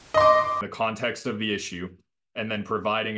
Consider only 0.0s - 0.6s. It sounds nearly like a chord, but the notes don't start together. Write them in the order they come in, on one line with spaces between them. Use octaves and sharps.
D#5 C6 D6